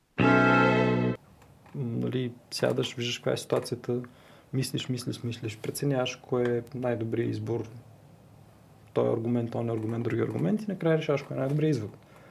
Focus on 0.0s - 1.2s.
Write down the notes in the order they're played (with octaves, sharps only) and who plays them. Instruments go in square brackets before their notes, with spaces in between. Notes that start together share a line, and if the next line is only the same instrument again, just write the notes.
[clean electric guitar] B1 [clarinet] C#4 [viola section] A4 C5 E5